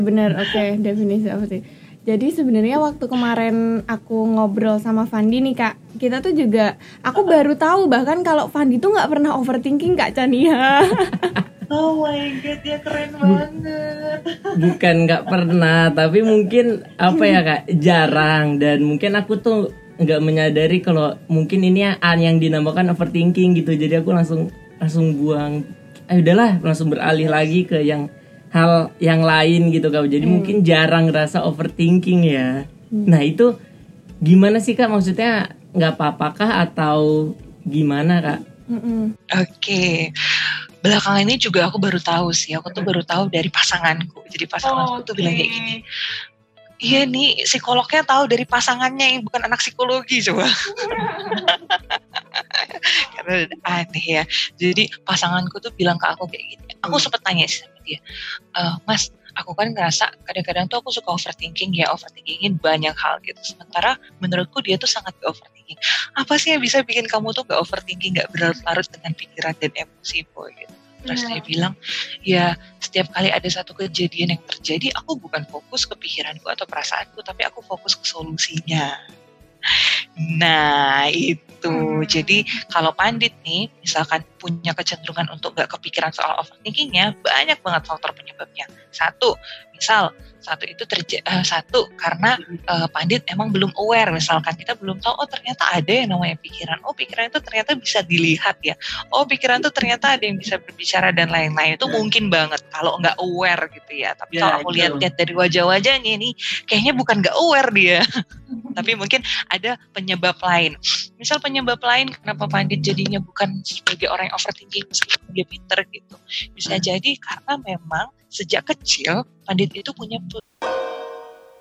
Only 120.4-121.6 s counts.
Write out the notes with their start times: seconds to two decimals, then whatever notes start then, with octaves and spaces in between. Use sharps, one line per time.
120.62 A#4 C5 C#5 D#5 F#5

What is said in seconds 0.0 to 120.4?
bener. Oke, definisi apa sih? Jadi sebenarnya waktu kemarin aku ngobrol sama Fandi nih kak, kita tuh juga, aku baru tahu bahkan kalau Fandi tuh nggak pernah overthinking kak Chania. Oh my god, dia keren banget. Bukan nggak pernah, tapi mungkin apa ya kak, jarang dan mungkin aku tuh nggak menyadari kalau mungkin ini yang dinamakan overthinking gitu jadi aku langsung langsung buang eh udahlah langsung beralih lagi ke yang hal yang lain gitu kak jadi hmm. mungkin jarang rasa overthinking ya hmm. nah itu gimana sih kak maksudnya nggak apa-apakah atau gimana kak hmm. oke okay belakangan ini juga aku baru tahu sih aku tuh baru tahu dari pasanganku jadi pasanganku oh, okay. tuh bilang kayak gini Iya nih psikolognya tahu dari pasangannya yang bukan anak psikologi coba. Karena aneh ya. Jadi pasanganku tuh bilang ke aku kayak gini. Aku hmm. sempet tanya sih sama dia, e, Mas, aku kan ngerasa kadang-kadang tuh aku suka overthinking ya, overthinkingin banyak hal gitu. Sementara menurutku dia tuh sangat overthinking. Apa sih yang bisa bikin kamu tuh gak overthinking, gak berlarut-larut dengan pikiran dan emosi boy gitu. Terus dia bilang, ya setiap kali ada satu kejadian yang terjadi, aku bukan fokus ke pikiranku atau perasaanku, tapi aku fokus ke solusinya. Nah itu, hmm. jadi kalau pandit nih, misalkan punya kecenderungan untuk gak kepikiran soal overthinkingnya, banyak banget faktor penyebabnya. Satu, misal satu itu terjadi uh, satu karena uh, pandit emang belum aware. Misalkan kita belum tahu oh ternyata ada yang namanya pikiran. Oh pikiran itu ternyata bisa dilihat ya. Oh pikiran itu ternyata ada yang bisa berbicara dan lain-lain. Itu mungkin banget kalau nggak aware gitu ya. Tapi ya, kalau aku lihat-lihat dari wajah-wajahnya ini kayaknya bukan nggak aware dia. Tapi mungkin ada penyebab lain. Misal penyebab lain kenapa pandit jadinya bukan sebagai orang yang overthinking meskipun dia pinter gitu. Bisa jadi karena memang sejak kecil pandit itu punya